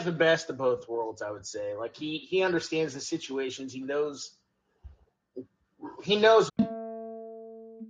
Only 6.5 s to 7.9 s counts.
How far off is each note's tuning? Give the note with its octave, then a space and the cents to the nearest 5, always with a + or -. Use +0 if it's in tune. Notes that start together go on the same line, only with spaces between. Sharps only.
A3 +35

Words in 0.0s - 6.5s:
the best of both worlds. I would say. Like he he understands the situations. He knows he knows